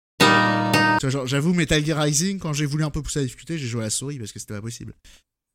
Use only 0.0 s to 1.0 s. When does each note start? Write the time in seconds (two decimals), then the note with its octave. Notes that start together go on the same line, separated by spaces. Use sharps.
0.20 A#2 G3 A#3 D#4
0.73 D#4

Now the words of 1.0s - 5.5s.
Tu vois, genre, j'avoue, Metal Gear Rising, quand j'ai voulu un peu pousser à discuter, j'ai joué à la souris parce que c'était pas possible.